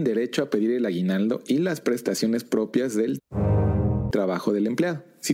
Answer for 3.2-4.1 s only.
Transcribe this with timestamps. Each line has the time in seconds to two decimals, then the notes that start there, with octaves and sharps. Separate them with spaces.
3.34 A1 E2 G#2 D#3 G3
3.74 B1